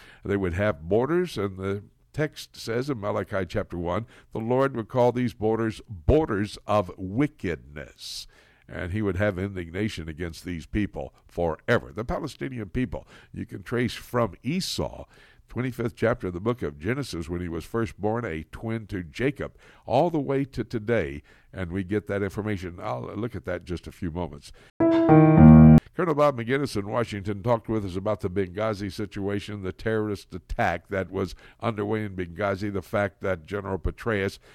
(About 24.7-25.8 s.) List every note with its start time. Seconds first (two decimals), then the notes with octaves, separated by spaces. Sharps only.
24.80 E4
25.09 D#3
25.37 D#2